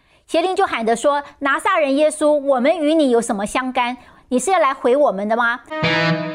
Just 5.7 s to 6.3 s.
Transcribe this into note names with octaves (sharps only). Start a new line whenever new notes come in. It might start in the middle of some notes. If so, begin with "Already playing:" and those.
Already playing: D#4
E3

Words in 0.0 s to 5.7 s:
邪灵就喊着说：“拿撒人耶稣，我们与你有什么相干？你是要来回我们的吗？